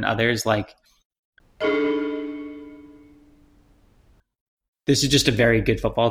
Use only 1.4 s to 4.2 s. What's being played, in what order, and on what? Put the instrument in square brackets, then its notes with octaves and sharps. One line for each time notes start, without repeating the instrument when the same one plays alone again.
[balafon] D4 D#4 G#4 A4 D#5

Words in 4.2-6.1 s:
this is just a very good football